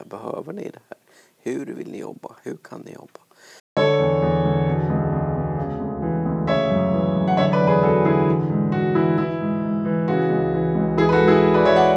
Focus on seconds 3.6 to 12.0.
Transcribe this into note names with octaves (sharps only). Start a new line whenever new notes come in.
D3 A4 C#5
E2
E2
D3
B2
C#2
C#2
B2
C#3
D2
E3
D2
C#3 C#5 E5
F#2
E3
F#2
F#5
D3 C#5 E5
B4 D5
E2
G#4 B4
E2 F#4 A4
D3 E4 G#4
E3
G#2
G#2 F#4
E3 E4
E3 E4
G#2
G#2
E3
C#3 F#4
C#2
E3
C#2
E3 E4 G#4
B4
F#4 A4
G#2
E4 G#4
G#2
B4 D5
E3 C#5 E5
D5 F#5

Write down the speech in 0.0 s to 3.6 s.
Behöver ni det här? Hur vill ni jobba? Hur kan ni jobba?